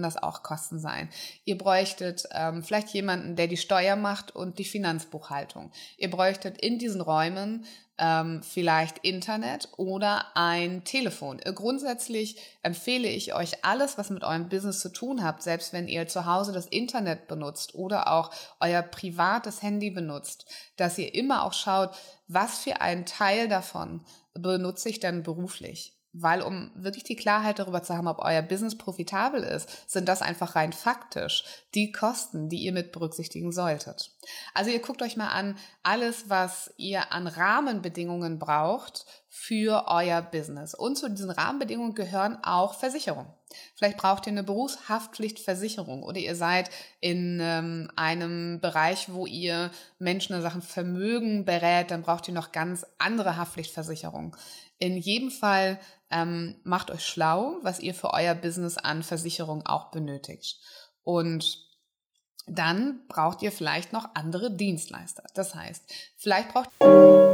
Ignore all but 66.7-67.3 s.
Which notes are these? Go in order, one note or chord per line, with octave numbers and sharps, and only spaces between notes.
D#3 G3 C#5